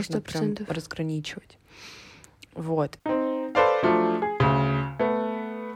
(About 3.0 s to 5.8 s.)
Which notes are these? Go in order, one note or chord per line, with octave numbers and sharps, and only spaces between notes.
C4 D#4
A4 B4 C5 D5 F5
F3 F#3 A3 D4 F4
G#4
D2 C#3
A3 B3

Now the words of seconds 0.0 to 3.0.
нужно прям 100%. разграничивать. Вот.